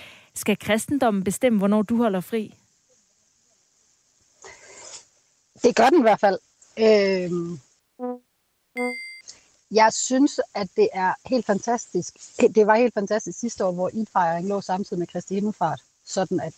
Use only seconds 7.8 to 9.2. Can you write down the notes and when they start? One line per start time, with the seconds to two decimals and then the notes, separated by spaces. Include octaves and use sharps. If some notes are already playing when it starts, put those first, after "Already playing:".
8.00 B3
8.77 B3 C7